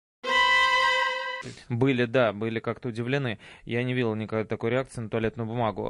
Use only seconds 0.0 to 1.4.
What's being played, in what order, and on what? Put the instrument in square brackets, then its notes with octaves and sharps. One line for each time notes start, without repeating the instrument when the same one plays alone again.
[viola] C5 B5